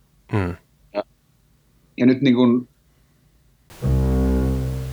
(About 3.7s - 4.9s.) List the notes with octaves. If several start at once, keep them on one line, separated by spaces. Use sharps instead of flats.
C2